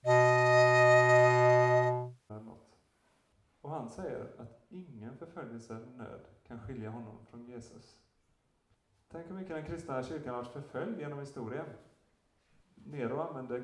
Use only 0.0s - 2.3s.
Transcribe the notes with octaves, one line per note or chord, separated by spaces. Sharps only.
B2 D#5